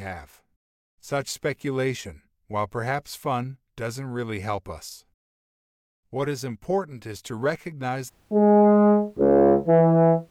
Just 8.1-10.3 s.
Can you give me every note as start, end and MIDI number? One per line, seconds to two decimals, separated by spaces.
8.32 9.02 56
9.18 9.55 37
9.67 10.14 52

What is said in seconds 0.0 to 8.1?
have. Such speculation, while perhaps fun, doesn't really help us. What is important is to recognize